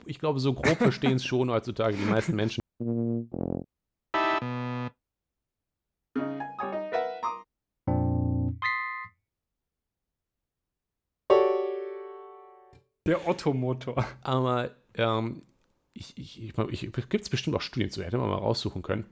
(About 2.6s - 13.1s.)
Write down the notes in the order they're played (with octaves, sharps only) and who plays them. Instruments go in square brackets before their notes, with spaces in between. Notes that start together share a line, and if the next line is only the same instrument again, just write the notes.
[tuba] A#2
F1
[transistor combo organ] D#4 E4 G4 E5 A5 B5
B2
[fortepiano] C#3 D#4
G#5
G3 C#5 G#5 D#6
D#4
A#4 B4 E5 F#5
A#5 C6 D6 D#6
[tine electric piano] F2 A#2 C4 D4
C6 D#6 A6 B6 C7
[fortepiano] F#4 G4 A4 C#5 D5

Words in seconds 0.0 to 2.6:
Ich glaube, so grob verstehen es schon heutzutage die meisten Menschen.